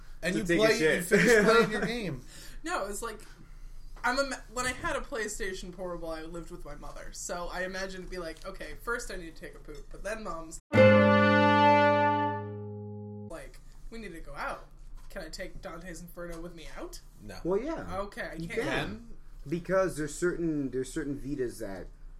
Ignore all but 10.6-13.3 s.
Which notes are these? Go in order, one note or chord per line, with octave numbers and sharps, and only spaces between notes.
G#2 C4 D4 C5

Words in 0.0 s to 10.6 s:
and To you play. You finish playing your game. No, it's like I'm a, when I had a PlayStation Portable, I lived with my mother, so I imagine it'd be like, okay, first I need to take a poop, but then mom's